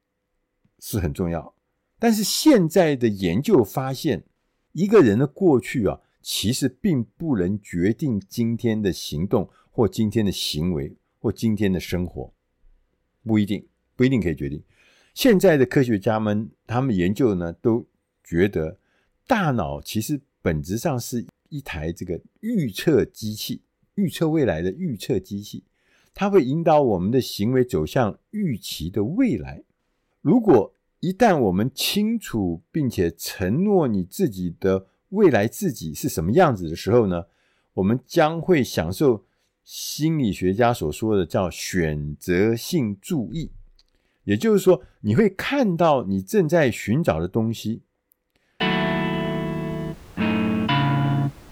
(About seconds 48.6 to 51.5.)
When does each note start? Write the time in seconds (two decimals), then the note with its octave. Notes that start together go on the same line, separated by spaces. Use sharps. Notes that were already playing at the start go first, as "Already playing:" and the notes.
48.61 D#2 F#3 A3 E4 A4 F#5
50.17 F#2 A2 A3 D#4
50.69 A2 C#3 D4 F5 B5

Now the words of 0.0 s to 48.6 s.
是很重要，但是现在的研究发现，一个人的过去啊，其实并不能决定今天的行动或今天的行为或今天的生活，不一定，不一定可以决定。现在的科学家们，他们研究呢，都觉得大脑其实本质上是一台这个预测机器。预测未来的预测机器，它会引导我们的行为走向预期的未来。如果一旦我们清楚并且承诺你自己的未来自己是什么样子的时候呢，我们将会享受心理学家所说的叫选择性注意。也就是说，你会看到你正在寻找的东西，